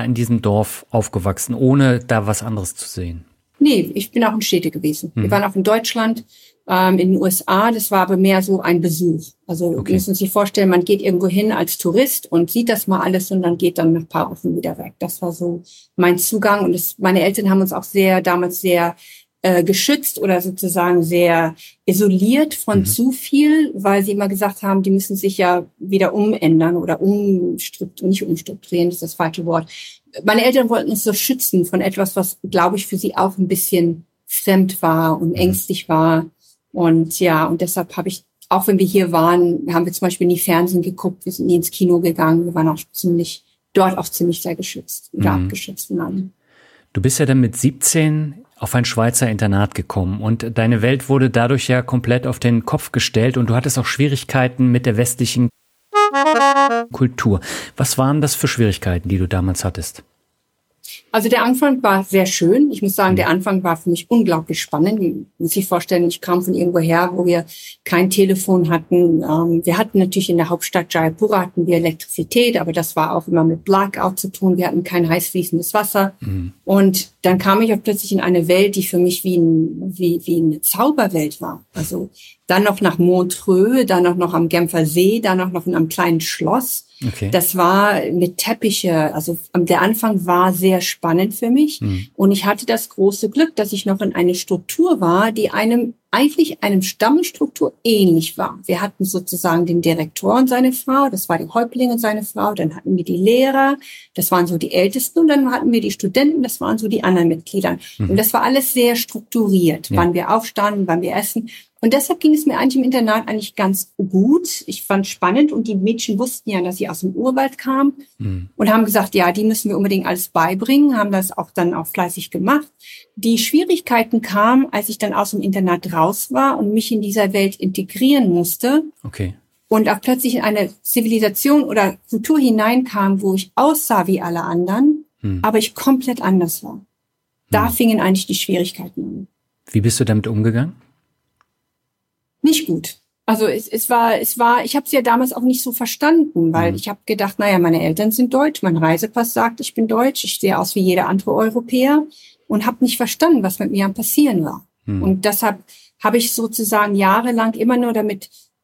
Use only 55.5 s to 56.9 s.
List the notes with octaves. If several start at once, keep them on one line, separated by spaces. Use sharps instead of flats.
G#4
C#4
D#4
A#3
C#4
C#4
A#3